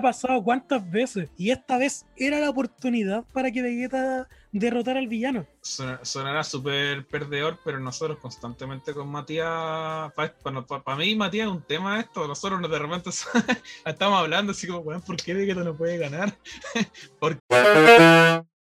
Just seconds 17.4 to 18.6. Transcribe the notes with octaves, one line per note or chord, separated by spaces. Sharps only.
B2
G#3
D#3
A#3
E3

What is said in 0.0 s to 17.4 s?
ha pasado cuántas veces. Y esta vez era la oportunidad para que Vegeta derrotara al villano. sonará súper perdedor, pero nosotros constantemente con Matías, para mí Matías es un tema esto, nosotros de repente estamos hablando así como, weón, ¿por qué Vegeta no puede ganar? ¿Por